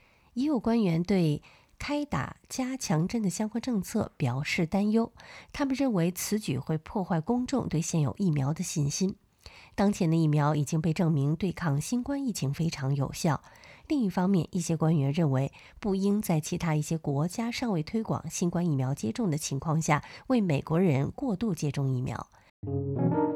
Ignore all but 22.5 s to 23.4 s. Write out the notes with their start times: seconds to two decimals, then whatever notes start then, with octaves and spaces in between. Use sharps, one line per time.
22.63 G2 C#3
22.96 B2 E3 F#3 C#4
23.11 D4 D#4 A#4